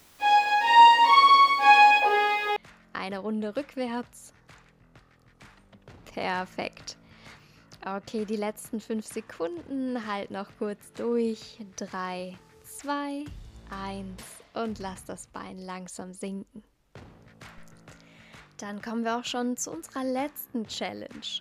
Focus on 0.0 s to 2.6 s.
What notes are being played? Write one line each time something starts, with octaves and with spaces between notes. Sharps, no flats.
G#5
A#5
C#6
G#5
G#4